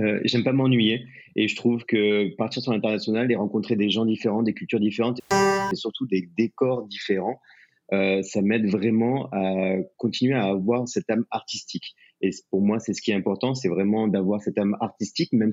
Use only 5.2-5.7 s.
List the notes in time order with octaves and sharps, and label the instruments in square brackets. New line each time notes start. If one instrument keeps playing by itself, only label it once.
[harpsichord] G3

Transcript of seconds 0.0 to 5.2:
j'aime pas m'ennuyer et je trouve que partir sur l'international et rencontrer des gens différents, des cultures différentes